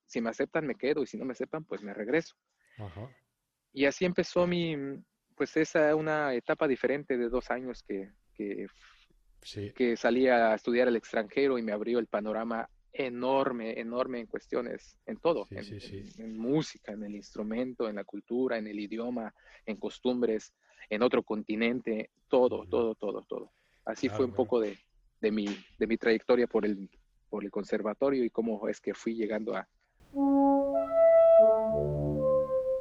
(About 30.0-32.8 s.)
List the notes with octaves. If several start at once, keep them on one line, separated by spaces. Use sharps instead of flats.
C#4
E5
A3
D2
C5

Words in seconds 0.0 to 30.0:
si me aceptan me quedo y si no me aceptan pues me regreso. Y así empezó mi, pues esa una etapa diferente de dos años que, que, que salí a estudiar al extranjero y me abrió el panorama enorme, enorme en cuestiones, en todo, en, música, en el instrumento, en la cultura, en el idioma, en costumbres, en otro continente, todo, todo, todo, todo. Así fue un poco de, de, mi, de mi trayectoria por el, por el conservatorio y cómo es que fui llegando a,